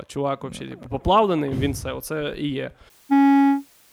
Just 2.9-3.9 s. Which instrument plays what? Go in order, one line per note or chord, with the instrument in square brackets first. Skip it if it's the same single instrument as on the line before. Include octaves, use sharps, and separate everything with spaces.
[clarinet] C#4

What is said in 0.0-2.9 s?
Чувак, взагалі, типу, поплавлений, він це, оце і є.